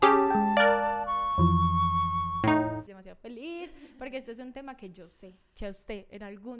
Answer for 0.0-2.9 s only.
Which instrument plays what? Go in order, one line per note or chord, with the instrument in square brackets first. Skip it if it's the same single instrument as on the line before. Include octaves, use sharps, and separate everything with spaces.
[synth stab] C#4 G4 G#4 [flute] A5
[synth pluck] G#3 G5
[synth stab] A#4 D5 [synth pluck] F5 F#6
[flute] C#6
[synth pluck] F2 E3 F3
[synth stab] A2 D#4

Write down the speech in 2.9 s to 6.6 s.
demasiado feliz, porque esto es un tema que yo sé que a usted en algún